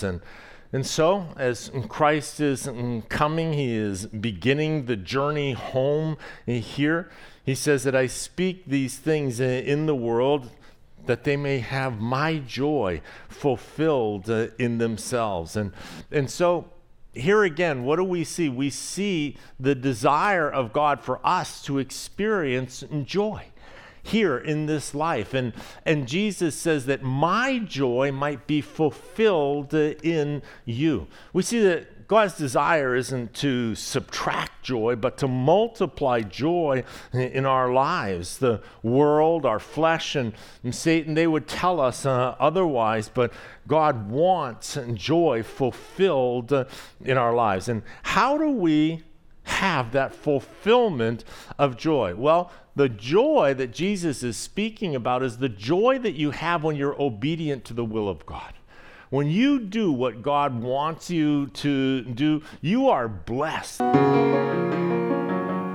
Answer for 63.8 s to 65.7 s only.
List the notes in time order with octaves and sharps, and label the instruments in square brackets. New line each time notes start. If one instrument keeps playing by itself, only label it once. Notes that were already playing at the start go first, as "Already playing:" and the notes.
Already playing: [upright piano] B3 F#4
C#3
A#3
C#4
F3
F3
A#3
C#4
F#3
F#3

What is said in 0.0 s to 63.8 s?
And and so, as Christ is coming, he is beginning the journey home here. He says that I speak these things in the world that they may have my joy fulfilled uh, in themselves. And, and so, here again, what do we see? We see the desire of God for us to experience joy here in this life. And, and Jesus says that my joy might be fulfilled uh, in you. We see that God's desire isn't to subtract joy, but to multiply joy in our lives. The world, our flesh, and, Satan, they would tell us uh, otherwise, but God wants joy fulfilled uh, in our lives. And how do we have that fulfillment of joy? Well, the joy that Jesus is speaking about is the joy that you have when you're obedient to the will of God. When you do what God wants you to do, you are blessed.